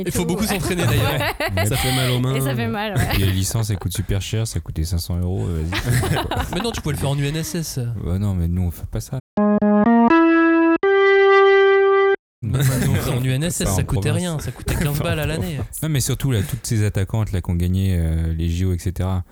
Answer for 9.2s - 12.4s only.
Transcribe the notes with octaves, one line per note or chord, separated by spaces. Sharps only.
G#3
G#3
A#3
E4
G4